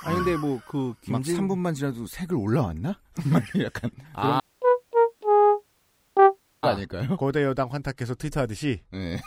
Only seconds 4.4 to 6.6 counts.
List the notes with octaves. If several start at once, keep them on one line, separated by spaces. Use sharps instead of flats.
B4
A#4
G#4
G4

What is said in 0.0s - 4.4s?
아니 근데 뭐그 막 김진 3분만 지나도 색을 올라왔나? 막 약간 그런 아.